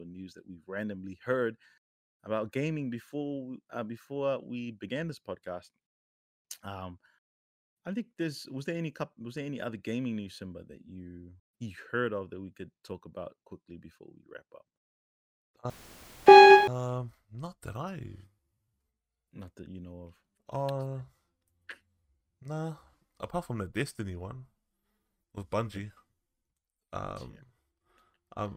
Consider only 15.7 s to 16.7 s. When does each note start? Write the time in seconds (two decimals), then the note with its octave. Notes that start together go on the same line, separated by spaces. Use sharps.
16.28 G4 G#5